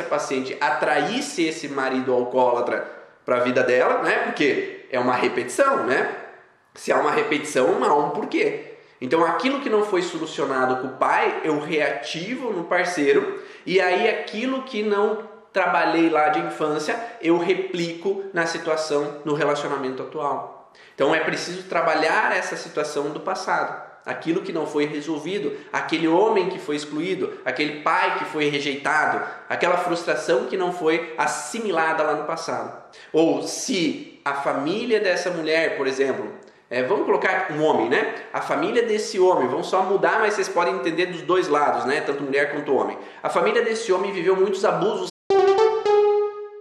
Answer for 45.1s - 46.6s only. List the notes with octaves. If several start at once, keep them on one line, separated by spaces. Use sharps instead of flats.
G4
F#4
G4
A4
G#4